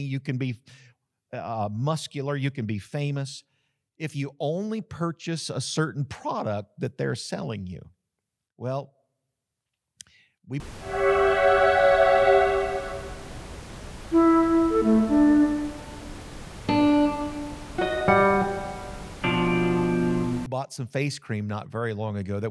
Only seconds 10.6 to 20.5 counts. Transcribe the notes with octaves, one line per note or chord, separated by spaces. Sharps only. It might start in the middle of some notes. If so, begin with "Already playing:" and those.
G4 C#5 E5 F#5
E4
A4
A3
D4
D4
F#4 D#5
G3 F#5
B2 F3 D4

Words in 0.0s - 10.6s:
you can be uh, muscular, you can be famous. If you only purchase a certain product that they're selling you, well, we